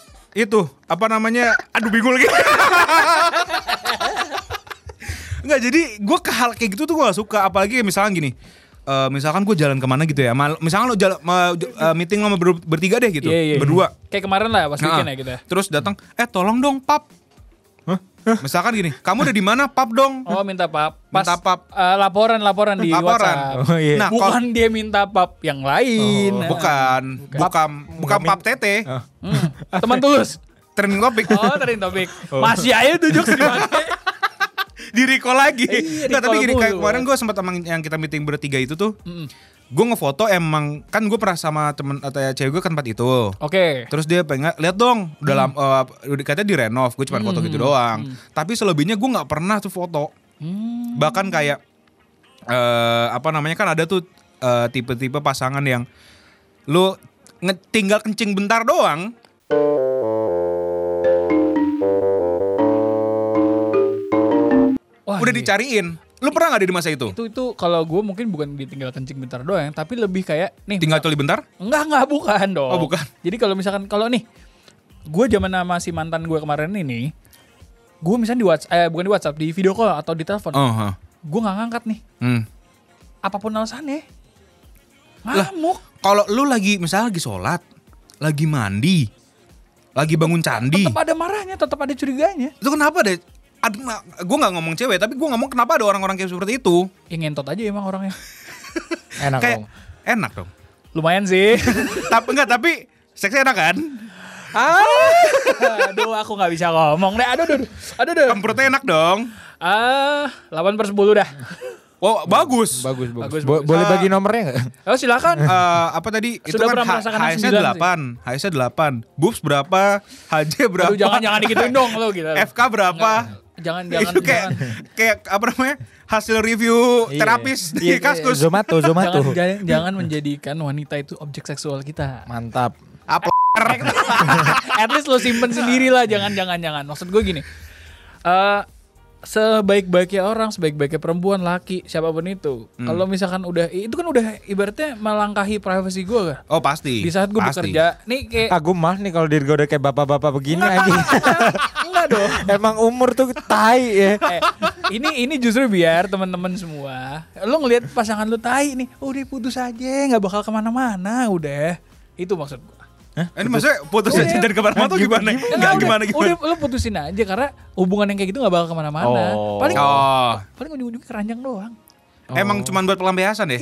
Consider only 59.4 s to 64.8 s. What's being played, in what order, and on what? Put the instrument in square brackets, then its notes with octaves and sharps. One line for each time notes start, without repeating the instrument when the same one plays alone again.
[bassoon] D3 [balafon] A#4
[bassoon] C3
A2
F2
[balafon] C5
D#4
D4
[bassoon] G2
G2
F2
G2
[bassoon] A2 [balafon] D4
[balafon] D#4
G4
[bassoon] A2 [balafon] D#4
[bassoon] A#2 [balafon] D4
[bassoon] A#2 [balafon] C4